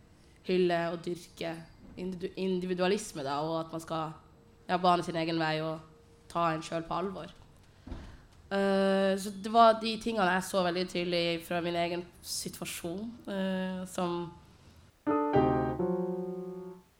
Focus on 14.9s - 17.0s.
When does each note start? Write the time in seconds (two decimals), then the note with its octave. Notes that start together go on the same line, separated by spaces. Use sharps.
15.07 D4 A4 D#6
15.33 D2 C3 D#4 G4 G5
15.79 F3 F#3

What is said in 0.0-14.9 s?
hyller og dyrker individualisme, da, og at man skal ja, bane sin egen vei og ta en sjøl på alvor. Uh, så det var de tingene jeg så veldig tydelig fra min egen situasjon, uh, som,